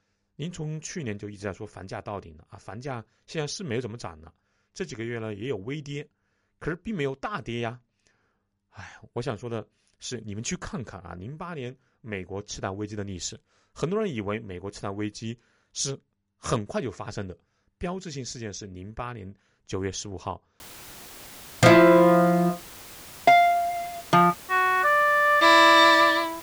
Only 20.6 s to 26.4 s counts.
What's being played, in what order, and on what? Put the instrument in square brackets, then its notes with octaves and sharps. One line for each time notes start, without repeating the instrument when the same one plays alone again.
[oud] F3 E4
[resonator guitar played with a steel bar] F5
F3
[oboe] F#4
D5
[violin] E4 [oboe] D5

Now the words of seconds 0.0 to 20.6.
您从去年就一直在说房价到顶了啊，房价现在是没有怎么涨了，这几个月呢也有微跌，可是并没有大跌呀。”哎，我想说的是，你们去看看啊，零八年美国次贷危机的历史，很多人以为美国次贷危机是很快就发生的。标志性事件是零八年九月十五号